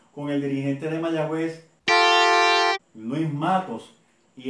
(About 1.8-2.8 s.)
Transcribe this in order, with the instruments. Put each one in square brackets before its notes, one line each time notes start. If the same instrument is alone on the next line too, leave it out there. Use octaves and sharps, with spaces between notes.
[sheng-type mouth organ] F4 A4 [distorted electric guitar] G4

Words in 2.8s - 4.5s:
Luis Matos, y